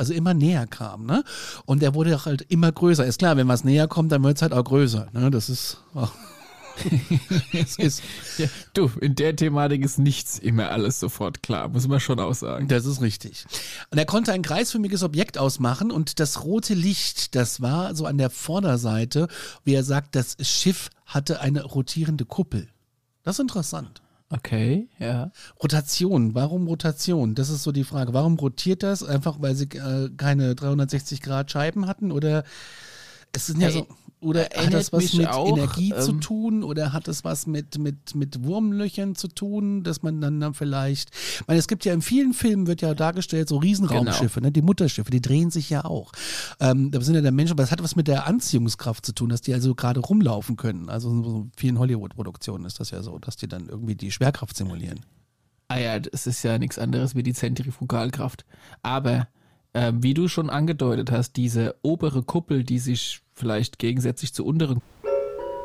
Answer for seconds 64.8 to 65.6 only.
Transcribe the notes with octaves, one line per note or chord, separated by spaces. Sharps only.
G4 G#4 B4 C#5 D#5
F4 C5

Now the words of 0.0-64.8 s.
also immer näher kam, ne? Und der wurde halt immer größer. Ist klar, wenn was näher kommt, dann wird es halt auch größer, ne? Das ist. Oh. es ist ja, du, in der Thematik ist nichts immer alles sofort klar, muss man schon auch sagen. Das ist richtig. Und er konnte ein kreisförmiges Objekt ausmachen und das rote Licht, das war so an der Vorderseite, wie er sagt, das Schiff hatte eine rotierende Kuppel. Das ist interessant. Okay, ja. Rotation, warum Rotation? Das ist so die Frage. Warum rotiert das? Einfach weil sie äh, keine 360 Grad Scheiben hatten oder es sind ja so oder hat das was mit auch, Energie zu ähm, tun oder hat es was mit mit mit Wurmlöchern zu tun, dass man dann, dann vielleicht, ich meine, es gibt ja in vielen Filmen wird ja dargestellt so Riesenraumschiffe, ne, die Mutterschiffe, die drehen sich ja auch. Ähm, da sind ja der Menschen, aber das hat was mit der Anziehungskraft zu tun, dass die also gerade rumlaufen können. Also in so vielen Hollywood-Produktionen ist das ja so, dass die dann irgendwie die Schwerkraft simulieren. Ah ja, das ist ja nichts anderes wie die Zentrifugalkraft. Aber ähm, wie du schon angedeutet hast, diese obere Kuppel, die sich vielleicht gegensätzlich zur unteren